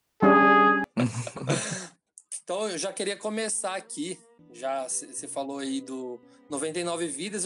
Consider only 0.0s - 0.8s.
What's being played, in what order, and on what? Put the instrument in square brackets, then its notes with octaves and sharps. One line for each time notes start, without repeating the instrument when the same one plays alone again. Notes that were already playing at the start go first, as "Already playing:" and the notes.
[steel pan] G3 C#4 D4 [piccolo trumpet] G#4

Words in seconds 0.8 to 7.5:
então, eu já queria começar aqui. Já você falou aí do 99 vidas.